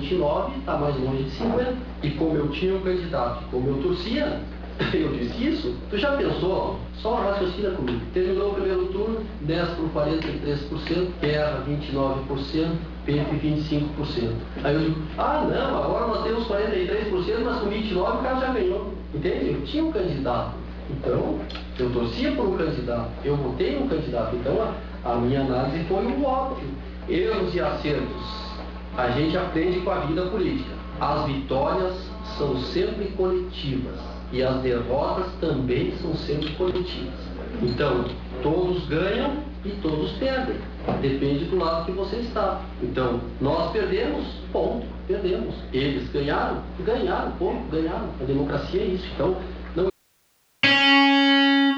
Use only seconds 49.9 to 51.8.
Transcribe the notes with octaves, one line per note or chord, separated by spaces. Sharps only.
C#4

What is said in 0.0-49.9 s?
29% está mais longe de 50%. E como eu tinha um candidato, como eu torcia, eu disse isso? Tu já pensou? Só raciocina comigo. Terminou o primeiro turno, 10 por 43%, Guerra 29%, PP 25%. Aí eu digo, ah não, agora nós temos 43%, mas com 29% o cara já ganhou. Entende? Eu tinha um candidato. Então, eu torcia por um candidato, eu votei um candidato. Então, a, a minha análise foi o óbvio. Erros e acertos. A gente aprende com a vida política. As vitórias são sempre coletivas e as derrotas também são sempre coletivas. Então, todos ganham e todos perdem. Depende do lado que você está. Então, nós perdemos, ponto, perdemos. Eles ganharam, ganharam, ponto, ganharam. A democracia é isso. Então, não